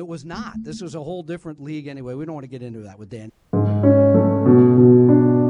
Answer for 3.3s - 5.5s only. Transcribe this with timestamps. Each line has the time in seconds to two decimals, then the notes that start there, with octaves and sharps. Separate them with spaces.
3.53 G#2
3.83 C#4
4.14 A3
4.46 B2
4.77 B2
5.09 D4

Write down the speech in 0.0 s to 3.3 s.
It was not. This was a whole different league anyway. We don't want to get into that with Dan.